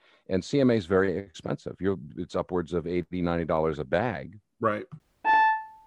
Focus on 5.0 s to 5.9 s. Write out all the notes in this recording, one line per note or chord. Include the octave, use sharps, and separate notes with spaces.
A5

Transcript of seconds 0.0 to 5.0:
And CMA is very expensive. You're, it's upwards of $80, $90 a bag. Right.